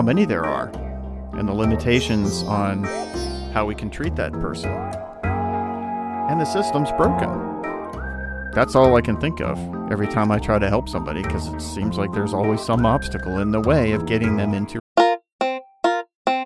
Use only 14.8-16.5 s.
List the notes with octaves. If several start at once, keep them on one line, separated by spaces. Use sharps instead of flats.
F4 A#4
C4
F4 A#4
C4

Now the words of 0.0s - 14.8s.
many there are, and the limitations on how we can treat that person. And the system's broken. That's all I can think of every time I try to help somebody because it seems like there's always some obstacle in the way of getting them into